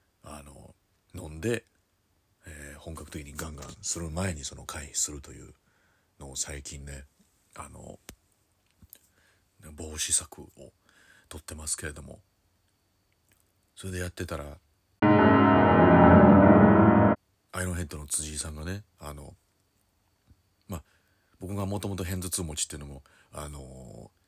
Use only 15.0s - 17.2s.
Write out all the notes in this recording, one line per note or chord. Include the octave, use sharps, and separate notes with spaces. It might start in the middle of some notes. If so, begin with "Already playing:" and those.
G#2
F#2
E2
E2
F2
F2
F#2
G2
F#2
G2
G#2
A2